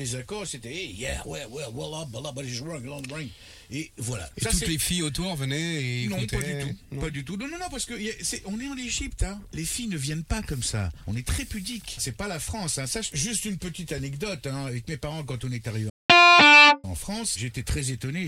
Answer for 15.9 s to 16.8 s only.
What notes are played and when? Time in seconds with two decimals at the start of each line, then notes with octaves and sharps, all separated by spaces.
16.10 F4
16.41 D4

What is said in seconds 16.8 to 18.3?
en France, j'étais très étonné.